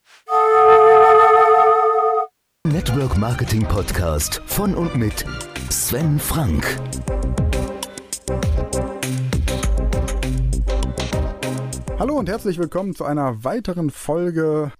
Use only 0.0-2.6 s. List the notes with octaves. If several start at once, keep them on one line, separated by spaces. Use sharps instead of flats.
A4 F5 F#5 D#6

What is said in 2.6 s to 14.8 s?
Network Marketing Podcast von und mit Sven Frank. Hallo und herzlich willkommen zu einer weiteren Folge